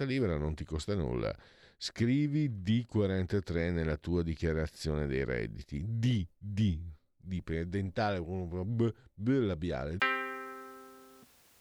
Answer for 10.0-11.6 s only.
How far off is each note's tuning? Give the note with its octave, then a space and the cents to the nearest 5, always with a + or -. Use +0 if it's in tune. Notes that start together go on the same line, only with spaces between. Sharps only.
C4 +0 G4 +15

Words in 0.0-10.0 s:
libera, non ti costa nulla. Scrivi D43 nella tua dichiarazione dei redditi. D, D, D dentale, B, B labiale,